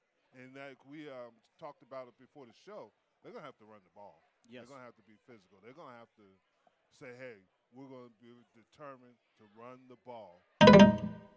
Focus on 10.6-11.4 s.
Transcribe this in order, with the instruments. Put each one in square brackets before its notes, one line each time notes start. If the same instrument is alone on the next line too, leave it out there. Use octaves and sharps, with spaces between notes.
[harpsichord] D#4
B4
G3
D#4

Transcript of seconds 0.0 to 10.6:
and like we um, talked about it before the show, they're gonna have to run the ball. Yes. They're gonna have to be physical. They're gonna have to say, "Hey, we're gonna be determined to run the ball